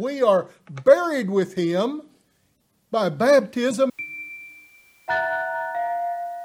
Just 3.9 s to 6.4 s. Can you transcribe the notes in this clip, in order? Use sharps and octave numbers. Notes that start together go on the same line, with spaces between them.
D7
E5 F#5 A#5 F#6 A6
F5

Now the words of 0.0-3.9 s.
we are buried with Him by baptism